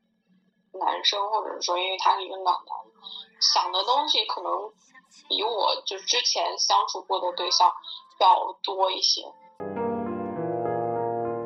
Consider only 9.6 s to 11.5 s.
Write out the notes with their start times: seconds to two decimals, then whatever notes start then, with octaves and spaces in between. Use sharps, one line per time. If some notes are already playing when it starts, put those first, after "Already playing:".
Already playing: G2 E3 G#4
9.76 A#3
10.06 F4
10.36 A#2 E3
10.65 G#4
10.96 A#3
11.25 F4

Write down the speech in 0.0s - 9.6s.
男生，或者说因为他是一个暖男，想的东西可能比我就之前相处过的对象要多一些。